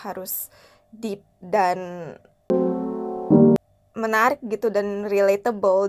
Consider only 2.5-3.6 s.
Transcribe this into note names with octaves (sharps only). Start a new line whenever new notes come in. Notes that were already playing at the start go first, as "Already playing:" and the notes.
Already playing: F#3 A3 C4
D#3 G3 A#3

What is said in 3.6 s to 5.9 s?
menarik gitu dan relatable